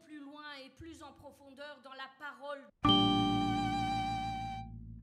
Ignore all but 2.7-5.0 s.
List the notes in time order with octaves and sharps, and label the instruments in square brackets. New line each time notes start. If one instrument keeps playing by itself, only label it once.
[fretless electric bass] A1 A#2 G3 [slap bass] D4 [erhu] G5 [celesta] D6 G7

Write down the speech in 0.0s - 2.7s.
plus loin et plus en profondeur dans la parole